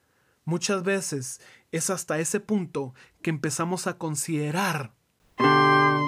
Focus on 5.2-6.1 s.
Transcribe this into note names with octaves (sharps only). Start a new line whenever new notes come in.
B2 D3 G4 C6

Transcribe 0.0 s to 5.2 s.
Muchas veces es hasta ese punto que empezamos a considerar